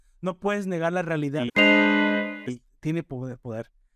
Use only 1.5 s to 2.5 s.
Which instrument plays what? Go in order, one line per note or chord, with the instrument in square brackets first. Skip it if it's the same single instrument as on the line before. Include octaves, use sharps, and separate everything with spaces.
[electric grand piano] G#3 C5 D#5 [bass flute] D4 [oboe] B4 [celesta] C7 F7